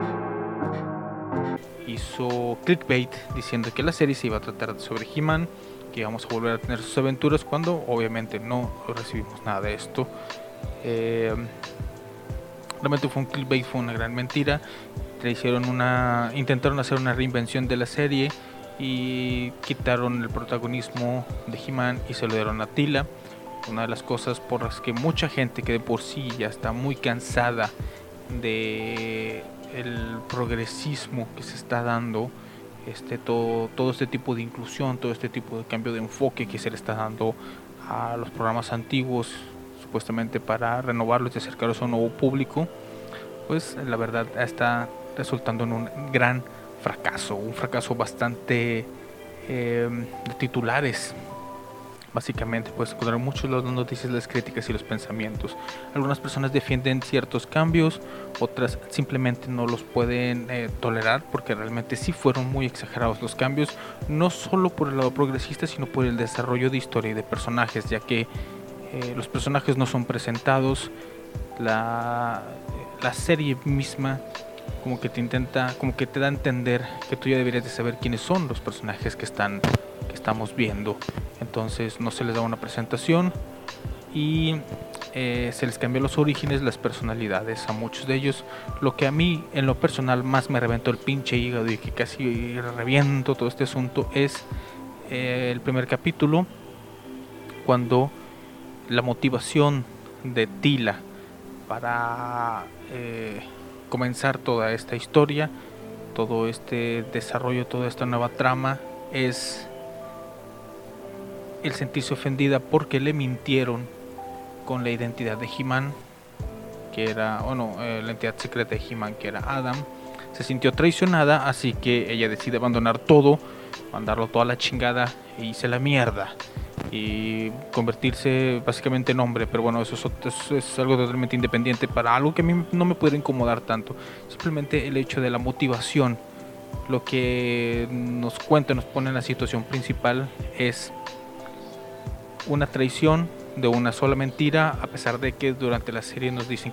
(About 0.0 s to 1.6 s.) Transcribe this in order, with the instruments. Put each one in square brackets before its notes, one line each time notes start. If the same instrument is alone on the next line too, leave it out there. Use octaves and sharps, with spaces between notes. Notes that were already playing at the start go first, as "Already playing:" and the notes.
Already playing: [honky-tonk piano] A1 A2 F3 G#3
G#2 D#3 F#3
C3 F3 A3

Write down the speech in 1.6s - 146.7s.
hizo clickbait diciendo que la serie se iba a tratar sobre He-Man, que íbamos a volver a tener sus aventuras cuando obviamente no recibimos nada de esto. Eh, realmente fue un clickbait, fue una gran mentira. Le hicieron una, intentaron hacer una reinvención de la serie y quitaron el protagonismo de He-Man y se lo dieron a Tila. Una de las cosas por las que mucha gente que de por sí ya está muy cansada de el progresismo que se está dando, este todo, todo este tipo de inclusión, todo este tipo de cambio de enfoque que se le está dando a los programas antiguos, supuestamente para renovarlos y acercarlos a un nuevo público, pues la verdad está resultando en un gran fracaso, un fracaso bastante eh, de titulares. Básicamente puedes encontrar muchos las noticias, las críticas y los pensamientos. Algunas personas defienden ciertos cambios, otras simplemente no los pueden eh, tolerar porque realmente sí fueron muy exagerados los cambios, no solo por el lado progresista, sino por el desarrollo de historia y de personajes, ya que eh, los personajes no son presentados, la, la serie misma como que te intenta, como que te da a entender que tú ya deberías de saber quiénes son los personajes que están, que estamos viendo. Entonces no se les da una presentación y eh, se les cambió los orígenes, las personalidades a muchos de ellos. Lo que a mí en lo personal más me reventó el pinche hígado y que casi reviento todo este asunto es eh, el primer capítulo cuando la motivación de Tila para eh, comenzar toda esta historia, todo este desarrollo, toda esta nueva trama es el sentirse ofendida porque le mintieron con la identidad de He-Man, que era, bueno, eh, la identidad secreta de He-Man, que era Adam. Se sintió traicionada, así que ella decide abandonar todo, mandarlo toda la chingada e hice la mierda y convertirse básicamente en hombre, pero bueno, eso es, algo totalmente independiente para algo que a mí no me puede incomodar tanto. Simplemente el hecho de la motivación, lo que nos cuenta, nos pone en la situación principal es una traición de una sola mentira, a pesar de que durante la serie nos dicen